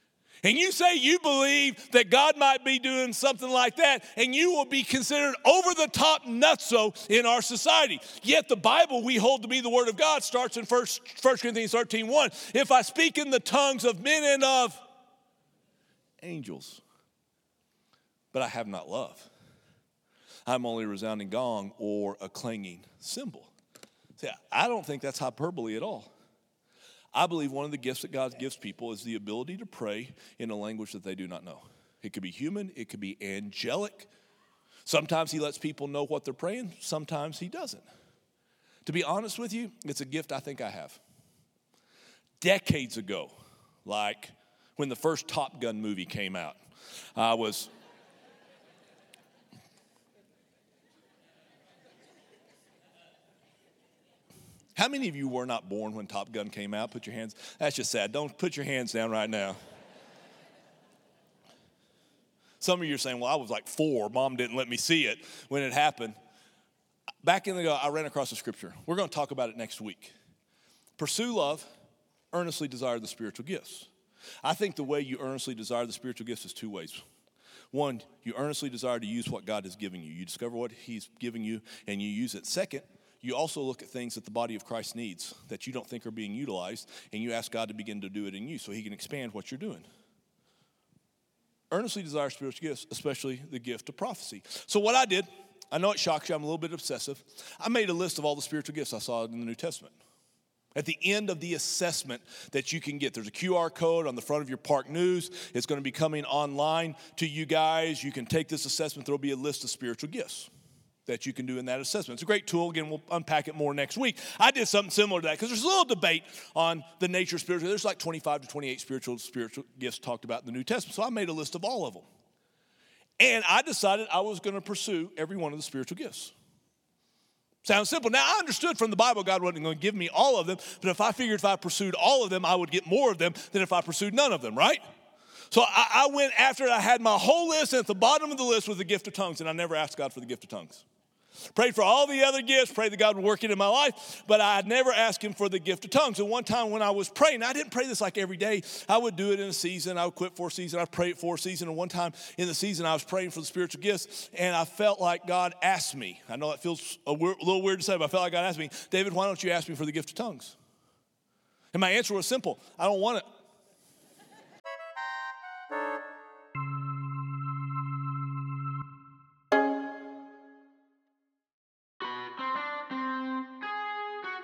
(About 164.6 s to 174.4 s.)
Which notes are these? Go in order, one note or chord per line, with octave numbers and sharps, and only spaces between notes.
C#5 E5 B5 E6
E5
G5 A#5 C6
F#5
D4 D#4 A4 C#5
C#3 C6 E6
C#4 G#4 D#5
F#4 B5
C4
D4
C4
G#4
F#4